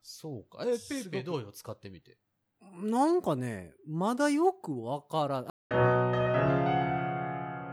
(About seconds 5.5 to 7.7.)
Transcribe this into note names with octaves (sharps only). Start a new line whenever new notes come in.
B2 F#3 D#5
D#5
D#5
C#3 F3 E5
F5
F#5
F#5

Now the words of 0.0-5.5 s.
そうか。え、ペイペイどうよ使ってみて。なんかね、まだよくわからん。